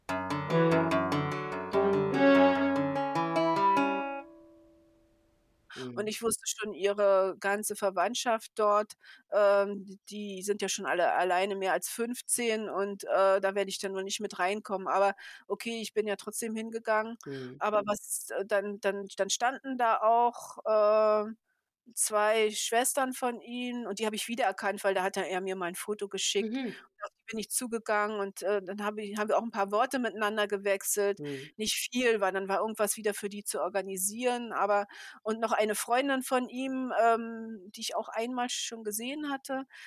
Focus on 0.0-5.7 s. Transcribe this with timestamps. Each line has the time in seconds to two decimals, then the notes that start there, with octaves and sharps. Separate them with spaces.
0.09 F#2
0.30 D3
0.50 E3 F#3
0.71 F#2
0.91 F#2
1.12 D3
1.31 F#3
1.52 F#2
1.73 F#2 G3
1.93 D3
2.14 F#3 C#4
2.35 F#2
2.55 F#2
2.76 D3
2.96 C#4
3.15 E3
3.36 E4
3.56 G3
3.77 C#4